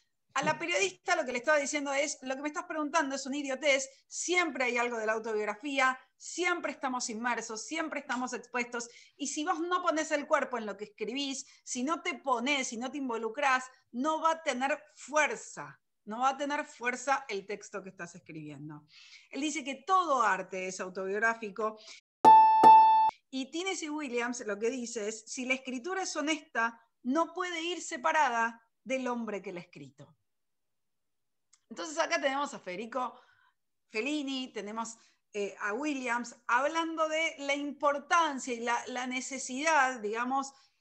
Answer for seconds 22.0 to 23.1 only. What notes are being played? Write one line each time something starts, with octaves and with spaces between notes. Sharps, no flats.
A5
A5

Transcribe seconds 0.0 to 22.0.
A la periodista lo que le estaba diciendo es, lo que me estás preguntando es un idiotez, siempre hay algo de la autobiografía, siempre estamos inmersos, siempre estamos expuestos, y si vos no pones el cuerpo en lo que escribís, si no te pones, si no te involucrás, no va a tener fuerza no va a tener fuerza el texto que estás escribiendo. Él dice que todo arte es autobiográfico